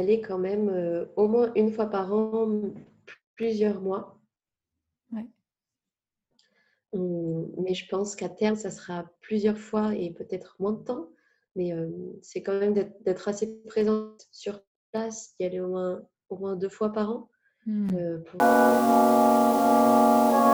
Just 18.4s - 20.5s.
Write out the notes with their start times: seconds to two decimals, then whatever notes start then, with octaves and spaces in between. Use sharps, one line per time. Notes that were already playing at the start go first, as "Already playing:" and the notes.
Already playing: B2 A#3 C#4 B4
18.74 B2 A#3 C#4
19.52 B2 A#3 C#4
20.31 B2 A#3 C#4 C#5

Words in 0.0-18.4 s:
aller quand même au moins une fois par an, plusieurs mois. mais je pense qu'à terme, ça sera plusieurs fois et peut-être moins de temps. Mais c'est quand même d'être assez présente sur place, d'y aller au moins, au moins deux fois par an mmh. pour